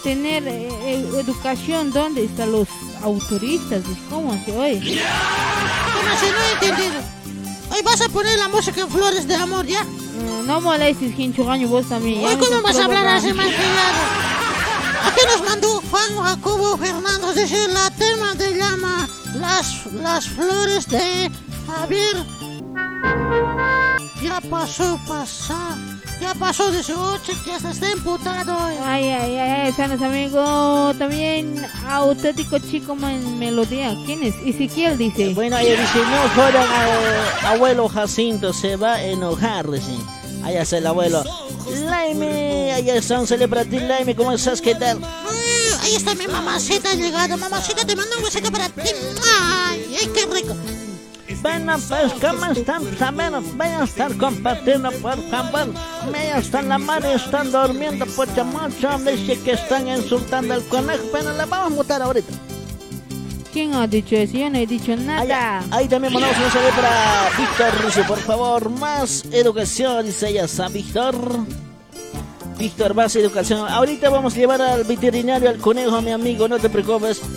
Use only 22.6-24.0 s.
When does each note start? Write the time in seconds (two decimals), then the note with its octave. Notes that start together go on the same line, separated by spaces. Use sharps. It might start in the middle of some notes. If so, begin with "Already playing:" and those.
Already playing: C3 F#3 C4 D#4
22.77 F#4
23.03 C#2 C3 D#3 G#3 C5
23.31 A#4
23.58 C5